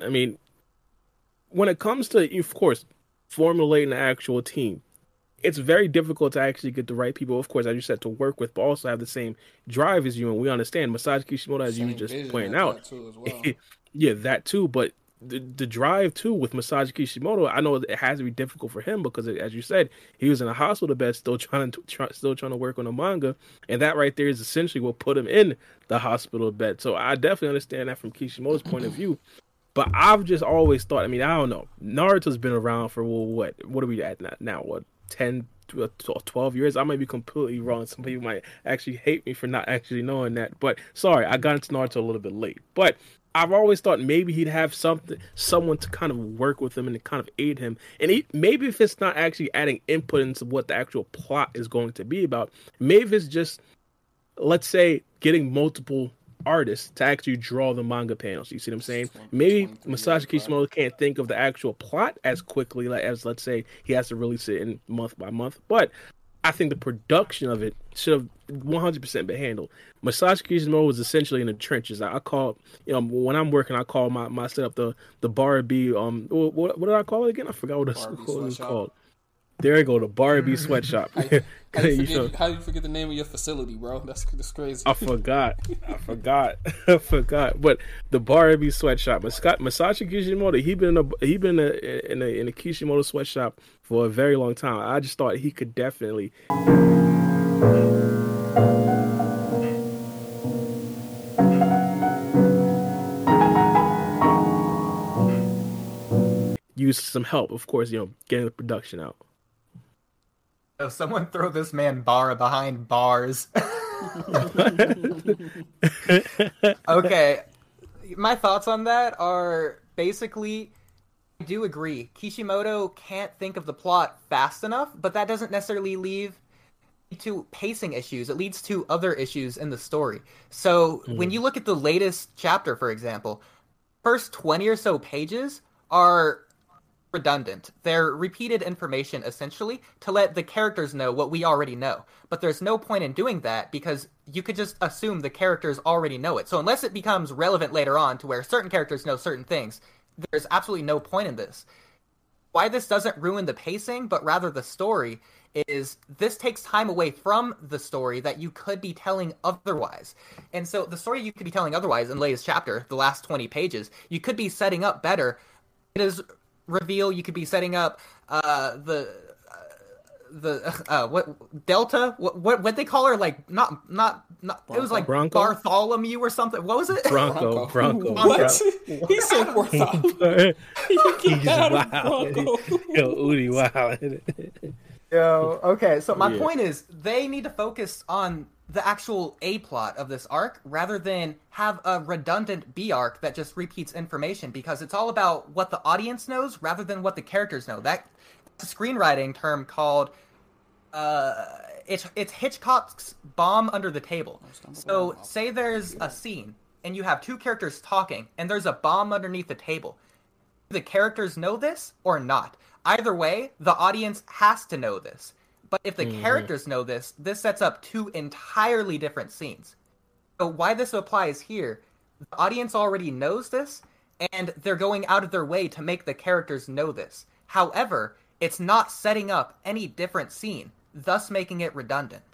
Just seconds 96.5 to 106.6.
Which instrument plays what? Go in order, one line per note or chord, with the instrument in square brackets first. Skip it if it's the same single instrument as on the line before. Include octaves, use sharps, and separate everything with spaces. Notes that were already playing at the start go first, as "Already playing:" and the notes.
Already playing: [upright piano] C#3 F3 A#3 G#5 B5
C#3 F3 A#3
A#2 G#3 B3
A#2 G#3 B3 F5
F#5
F5
B2 A#3
B2 A#3
C#3 F#3 B3 F5
F5
F#5
F#5
C#3 F#3 B3
F2 D#3 G#3 A#5
G#5
F#5 A#5
G#5 B5
F2 D#3 G#3 A#5 C#6
A#2 F#3 B3
A#2 F#3 B3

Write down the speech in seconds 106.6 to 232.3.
use some help. Of course, you know, getting the production out. So someone throw this man bar behind bars. okay, my thoughts on that are basically I do agree. Kishimoto can't think of the plot fast enough, but that doesn't necessarily leave to pacing issues. It leads to other issues in the story. So when mm. you look at the latest chapter, for example, first 20 or so pages are redundant. They're repeated information essentially to let the characters know what we already know. But there's no point in doing that because you could just assume the characters already know it. So unless it becomes relevant later on to where certain characters know certain things, there's absolutely no point in this. Why this doesn't ruin the pacing, but rather the story, is this takes time away from the story that you could be telling otherwise. And so the story you could be telling otherwise in the latest chapter, the last 20 pages, you could be setting up better. It is reveal you could be setting up uh, the the uh, what Delta what what what they call her like not not not it was like Bronco? Bartholomew or something what was it Bronco, Bronco. What? he said Bartholomew. You He's get out of wild. Bronco. Yo, Udi, wow. Yo, okay so my Yeah. point is they need to focus on the actual A plot of this arc rather than have a redundant B arc that just repeats information because it's all about what the audience knows rather than what the characters know that that's a screenwriting term called uh it's it's Hitchcock's bomb under the table. So say there's a scene and you have two characters talking and there's a bomb underneath the table. Do the characters know this or not? Either way, the audience has to know this. But if the mm-hmm. characters know this, this sets up two entirely different scenes. So why this applies here, the audience already knows this, and they're going out of their way to make the characters know this. However, it's not setting up any different scene, thus making it redundant.